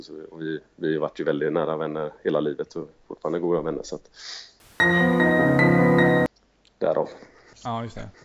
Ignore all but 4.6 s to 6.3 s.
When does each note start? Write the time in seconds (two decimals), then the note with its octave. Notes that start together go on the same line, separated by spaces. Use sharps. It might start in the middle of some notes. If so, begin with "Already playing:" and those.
4.80 F3 A#6
5.00 B3
5.20 D#4 A#6
5.39 C#3
5.59 F3 B6
5.78 B3
5.98 D#4 A#6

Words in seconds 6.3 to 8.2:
därav. Ja, just det.